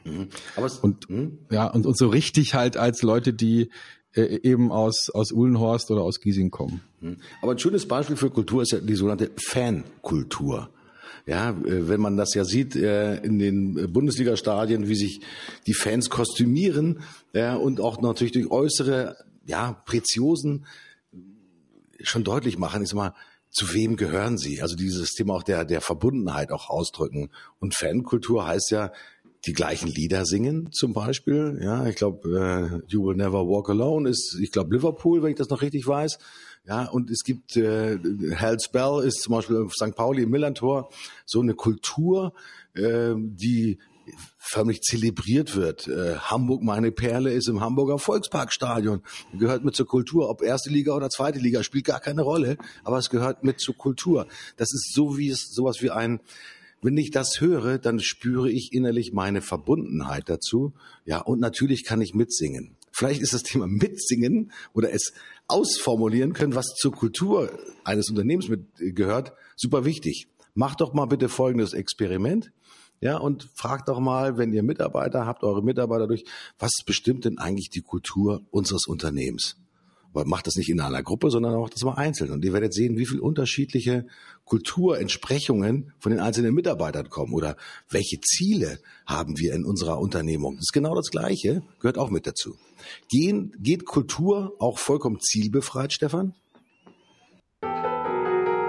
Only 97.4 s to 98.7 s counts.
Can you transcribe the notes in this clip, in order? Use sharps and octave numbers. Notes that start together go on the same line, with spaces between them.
E2 G4 A4
A4 B4
B2 F#3 B3 G#4 A#4
F#4 G#4
G#4 A#4